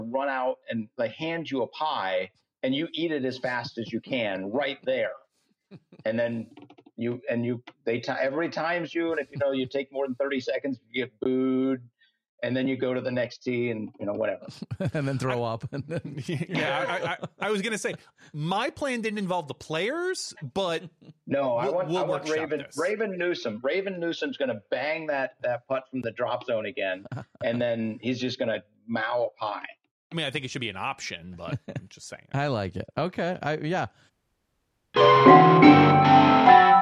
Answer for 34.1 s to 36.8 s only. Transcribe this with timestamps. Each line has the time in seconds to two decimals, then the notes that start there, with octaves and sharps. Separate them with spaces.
34.96 C3 G#4 B4 D5 C6
35.26 D3 E3 C#4 F#4 F5 F#5
35.62 G1 F#2 D3 D#3 A#3 G5 E6 C#7
36.05 A3 C4 A5
36.46 F#3 F#5 B5 A6